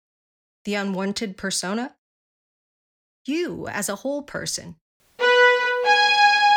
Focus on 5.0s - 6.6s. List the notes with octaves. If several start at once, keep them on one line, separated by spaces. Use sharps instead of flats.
B4
G#5